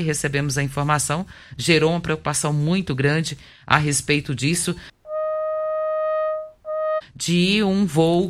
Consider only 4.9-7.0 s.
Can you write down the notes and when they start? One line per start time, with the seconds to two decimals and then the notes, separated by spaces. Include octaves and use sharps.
5.08 D#5
6.67 D#5